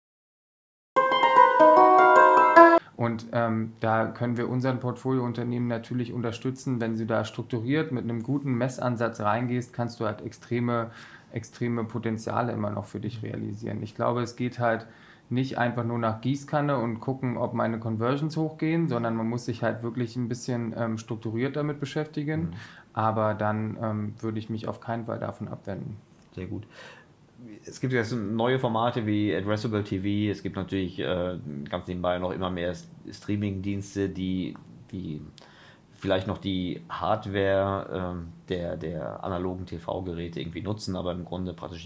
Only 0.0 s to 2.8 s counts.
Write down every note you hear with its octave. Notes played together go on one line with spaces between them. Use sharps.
C5
C6
A#5
B4
D#4
F#4
F5
C5
E6
E4